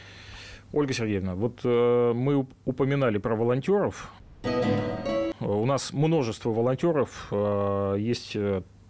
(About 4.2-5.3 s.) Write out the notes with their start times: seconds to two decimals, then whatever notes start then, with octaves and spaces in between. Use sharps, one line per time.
4.44 B2 B3 E4 D#5
4.62 G#2 D3 A3 B3
4.77 F#2
5.05 E4 C#5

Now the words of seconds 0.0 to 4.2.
Ольга Сергеевна, вот э, мы упоминали про волонтеров.